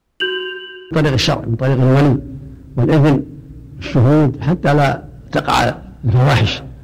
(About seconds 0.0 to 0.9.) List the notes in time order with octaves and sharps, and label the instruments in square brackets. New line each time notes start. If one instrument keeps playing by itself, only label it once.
[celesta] F#4 G6 F7 F#7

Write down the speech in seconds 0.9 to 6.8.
طريق الشرع من طريق الولي والإذن. الشهود حتى لا تقع الفواحش